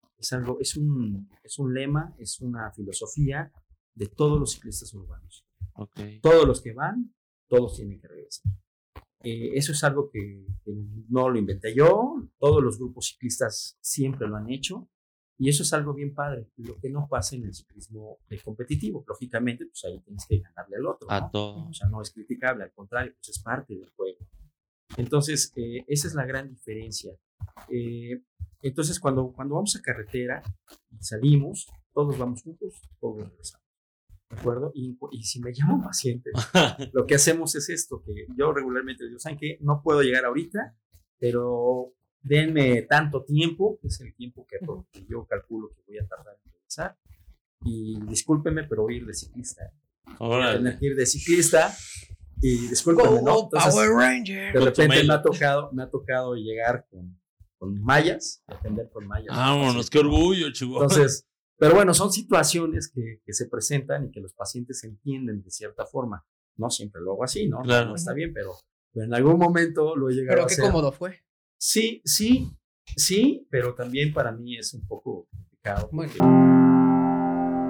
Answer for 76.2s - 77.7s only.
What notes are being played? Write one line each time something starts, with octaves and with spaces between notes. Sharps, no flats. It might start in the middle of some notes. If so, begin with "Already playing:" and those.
Already playing: F2 C3 F3